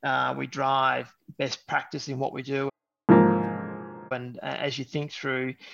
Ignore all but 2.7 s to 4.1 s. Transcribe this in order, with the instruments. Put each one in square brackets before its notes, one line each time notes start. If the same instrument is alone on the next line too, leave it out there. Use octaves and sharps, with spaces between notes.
[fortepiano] G#2 F3 A#3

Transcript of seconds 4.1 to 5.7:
And uh, as you think through